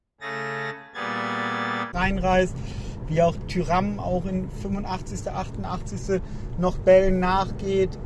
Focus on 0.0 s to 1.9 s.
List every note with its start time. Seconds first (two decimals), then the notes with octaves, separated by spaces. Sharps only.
0.21 C#3 A3 G#4 A6 A#6
0.94 A#2 G3 B3 G#4 G#6 A6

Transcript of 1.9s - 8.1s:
reinreißt, wie auch Tyram auch in 85., 88. noch Bällen nachgeht.